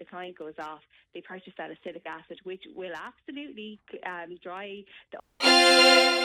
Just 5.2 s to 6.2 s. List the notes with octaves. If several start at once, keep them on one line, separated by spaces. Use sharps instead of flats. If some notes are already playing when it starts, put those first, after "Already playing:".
C4 F4 C5 F5 F6 A6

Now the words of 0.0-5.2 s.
client goes off they purchase salicylic acid which will absolutely um, dry the